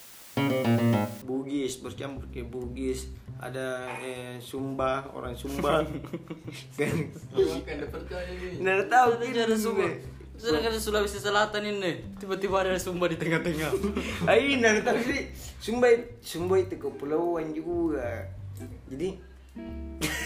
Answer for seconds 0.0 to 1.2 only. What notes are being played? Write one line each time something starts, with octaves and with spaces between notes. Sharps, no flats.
C#3
C3
A#2
A#2
G#2